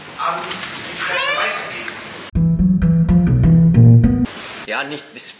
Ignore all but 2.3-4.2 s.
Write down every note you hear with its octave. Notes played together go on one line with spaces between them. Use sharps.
E3
F#3
E3
F3
B1
E3
A#2
B3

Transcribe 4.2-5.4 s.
Ja, nicht,